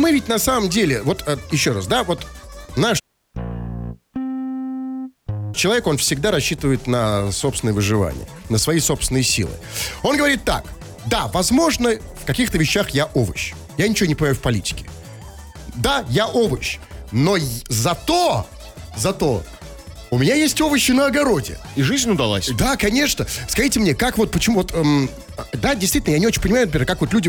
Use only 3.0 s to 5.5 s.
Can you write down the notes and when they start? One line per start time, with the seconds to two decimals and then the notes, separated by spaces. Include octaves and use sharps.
3.36 A#1
4.16 C4
5.29 G#2